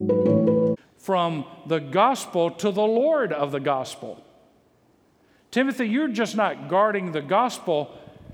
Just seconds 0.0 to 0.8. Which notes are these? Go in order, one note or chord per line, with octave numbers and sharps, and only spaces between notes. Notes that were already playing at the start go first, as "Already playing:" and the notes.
Already playing: G#2 F#3
B4
A2 E3 C#5
B4